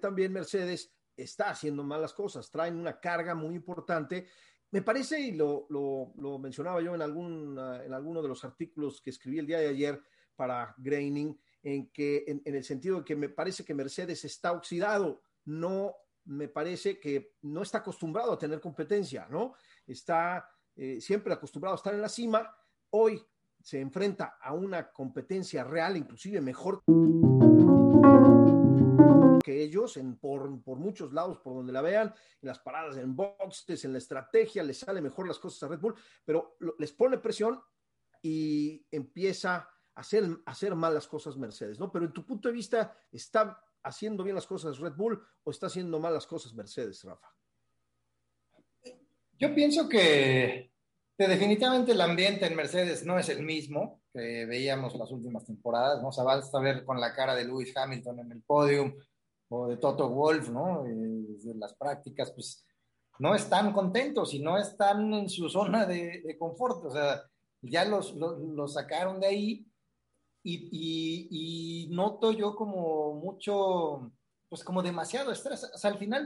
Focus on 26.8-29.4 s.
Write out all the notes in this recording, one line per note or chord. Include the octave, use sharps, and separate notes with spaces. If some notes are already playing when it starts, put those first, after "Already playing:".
E3
E3
C3
A#2 D#4
F3
C#4
A#2
A#2 D4
C#4
A#2 C4
C#4
A#2
E3
C3
C3
E3 D4
C#4
E3
C4